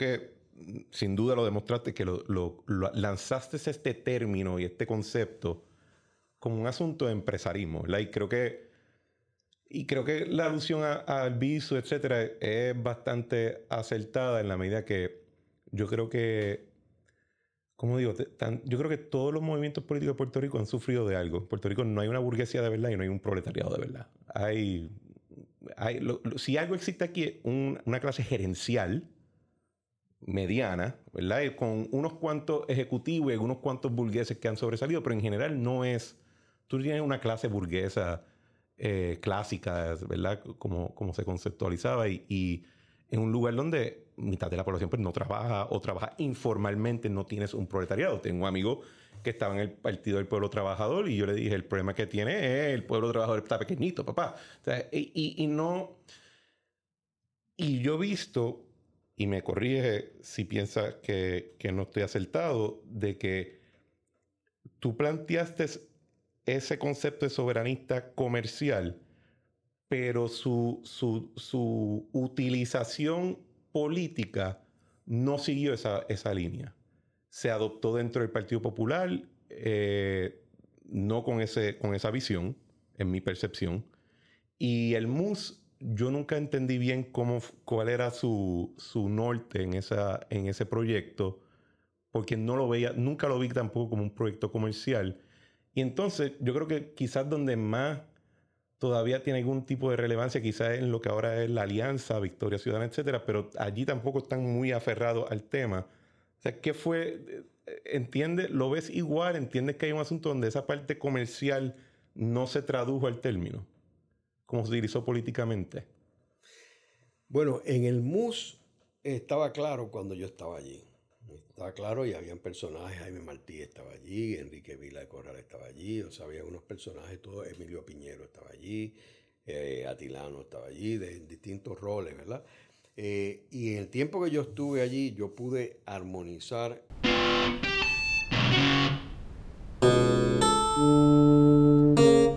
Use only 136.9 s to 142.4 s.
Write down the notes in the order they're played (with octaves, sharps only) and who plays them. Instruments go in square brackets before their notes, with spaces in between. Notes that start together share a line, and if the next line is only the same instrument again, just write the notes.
[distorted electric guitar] B3 F4
G4
A5
G#2 B2
C#3 F#4
[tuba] C#2 [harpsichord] B2
[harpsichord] A4
[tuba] D3
[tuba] C#3 [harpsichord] A#3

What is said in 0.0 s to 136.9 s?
que sin duda lo demostraste, que lo, lanzaste este término y este concepto como un asunto de empresarismo, ¿verdad? Y creo que, y creo que la alusión al viso, etcétera, es bastante acertada en la medida que yo creo que como digo, yo creo que todos los movimientos políticos de Puerto Rico han sufrido de algo. En Puerto Rico no hay una burguesía de verdad y no hay un proletariado de verdad. Hay, hay si algo existe aquí es una clase gerencial mediana, ¿verdad? Con unos cuantos ejecutivos y unos cuantos burgueses que han sobresalido, pero en general no es... Tú tienes una clase burguesa eh, clásica, ¿verdad? Como, como se conceptualizaba y en un lugar donde mitad de la población pues, no trabaja o trabaja informalmente, no tienes un proletariado. Tengo un amigo que estaba en el Partido del Pueblo Trabajador y yo le dije, el problema que tiene es el pueblo trabajador está pequeñito, papá. y, no... Y yo he visto, y me corrige si piensa que, que no estoy acertado, de que tú planteaste ese concepto de soberanista comercial pero su, su, utilización política no siguió esa, esa, línea. Se adoptó dentro del Partido Popular, eh, no con, ese, con esa visión, en mi percepción. Y el MUS, yo nunca entendí bien cómo, cuál era su, su norte en, esa, en ese proyecto, porque no lo veía, nunca lo vi tampoco como un proyecto comercial. Y entonces yo creo que quizás donde más todavía tiene algún tipo de relevancia, quizás en lo que ahora es la alianza, Victoria Ciudadana, etcétera, pero allí tampoco están muy aferrados al tema. O sea, ¿qué fue? ¿Entiendes? ¿Lo ves igual? ¿Entiendes que hay un asunto donde esa parte comercial no se tradujo al término? ¿Cómo se utilizó políticamente? Bueno, en el MUS estaba claro cuando yo estaba allí. Estaba claro y habían personajes, Jaime Martí estaba allí, Enrique Vila de Corral estaba allí, o sea, había unos personajes, todo, Emilio Piñero estaba allí, eh, Atilano estaba allí, de, distintos roles, ¿verdad? Eh, y en el tiempo que yo estuve allí, yo pude armonizar